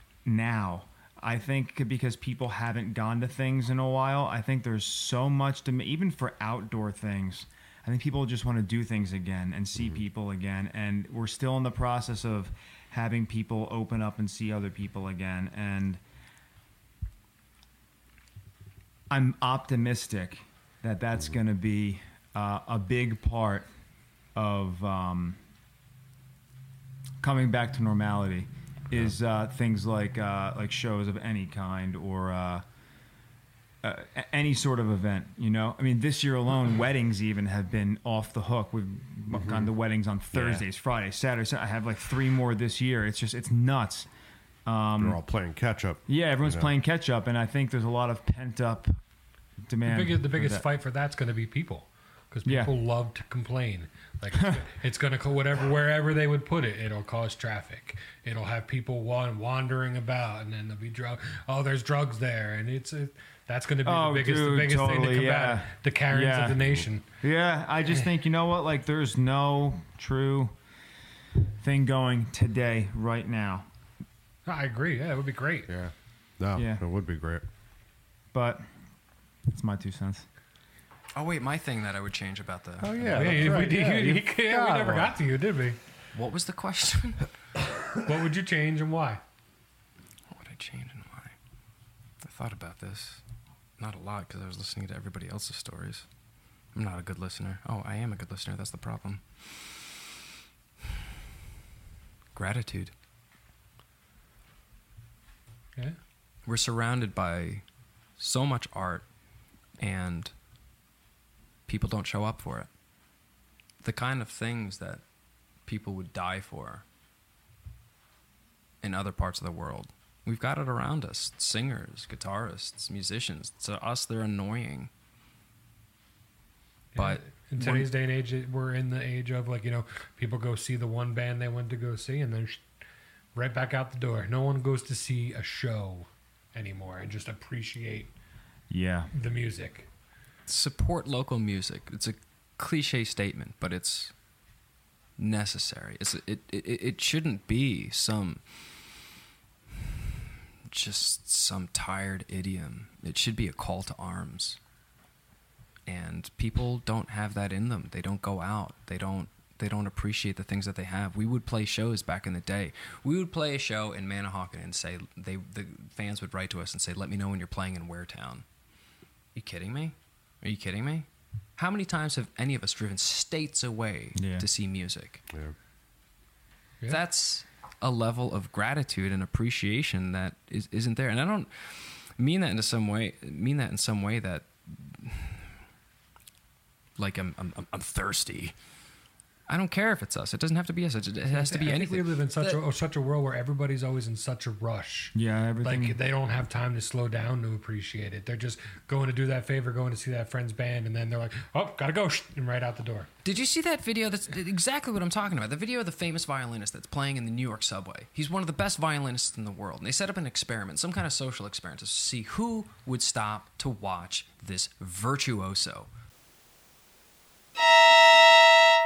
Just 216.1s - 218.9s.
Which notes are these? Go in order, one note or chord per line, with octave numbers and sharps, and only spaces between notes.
E5 A#5